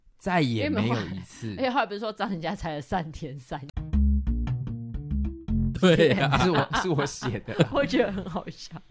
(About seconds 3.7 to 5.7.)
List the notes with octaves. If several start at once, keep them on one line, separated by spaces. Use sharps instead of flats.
D#3
C#2
A#1
B2
A#2
D3
C#2
E4
F1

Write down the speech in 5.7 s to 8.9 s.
对啊， 是我是我写的， 我觉得很好笑。